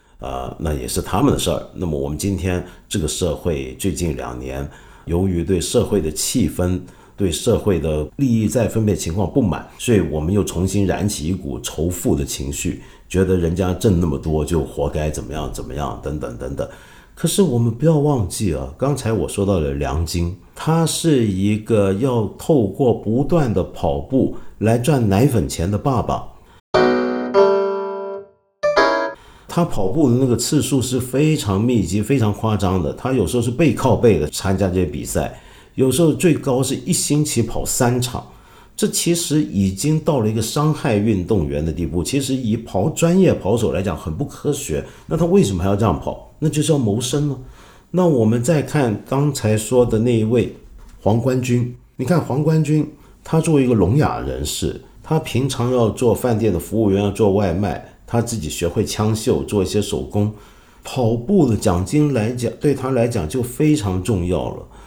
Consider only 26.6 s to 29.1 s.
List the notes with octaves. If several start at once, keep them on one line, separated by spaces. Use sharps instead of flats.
B1 G#3 D#4 F#4 D6
G3 A3
D5
C#4 D#4 E4 G#4 A#4 C#5